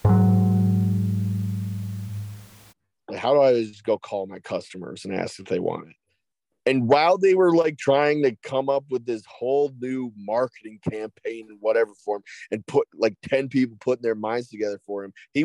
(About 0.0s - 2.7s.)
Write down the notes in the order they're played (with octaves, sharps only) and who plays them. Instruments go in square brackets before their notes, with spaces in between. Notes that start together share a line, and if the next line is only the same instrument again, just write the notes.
[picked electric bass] G#2 F#3